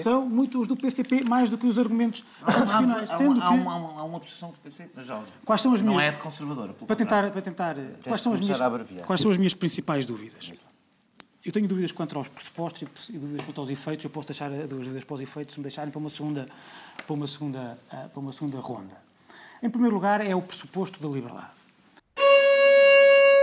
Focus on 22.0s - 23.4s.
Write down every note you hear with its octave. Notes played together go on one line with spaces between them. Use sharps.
C#5